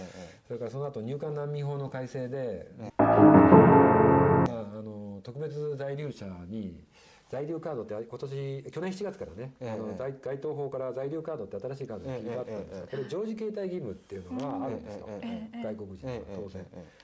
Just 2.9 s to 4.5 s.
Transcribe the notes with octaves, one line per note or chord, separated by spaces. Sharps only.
A1
G#2 D#3
F#2
C#3 F3 A3